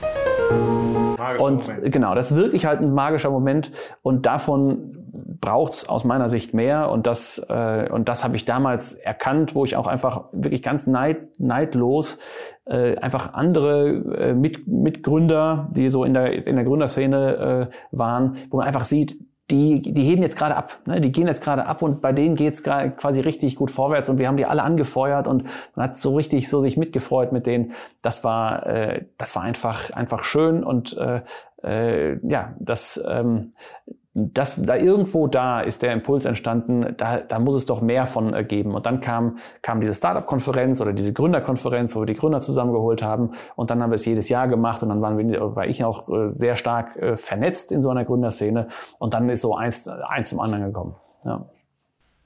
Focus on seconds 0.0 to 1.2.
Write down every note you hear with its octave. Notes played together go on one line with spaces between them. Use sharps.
D#5
C#5
C5
A#4
A#2 G#4
A#3
A#2
A#3 G#4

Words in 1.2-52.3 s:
Und Moment. genau, das ist wirklich halt ein magischer Moment. Und davon braucht es aus meiner Sicht mehr und das äh, und das habe ich damals erkannt, wo ich auch einfach wirklich ganz neid, neidlos äh, einfach andere äh, Mit, Mitgründer, die so in der in der Gründerszene äh, waren, wo man einfach sieht, die, die heben jetzt gerade ab, ne? die gehen jetzt gerade ab und bei denen geht's quasi richtig gut vorwärts und wir haben die alle angefeuert und man hat so richtig so sich mitgefreut mit denen. Das war, äh, das war einfach einfach schön und äh, äh, ja, das ähm, das, da irgendwo da ist der Impuls entstanden, da, da muss es doch mehr von äh, geben. Und dann kam, kam diese Startup-Konferenz oder diese Gründerkonferenz, wo wir die Gründer zusammengeholt haben. Und dann haben wir es jedes Jahr gemacht und dann waren wir, war ich auch äh, sehr stark äh, vernetzt in so einer Gründerszene. Und dann ist so eins, eins zum anderen gekommen. Ja.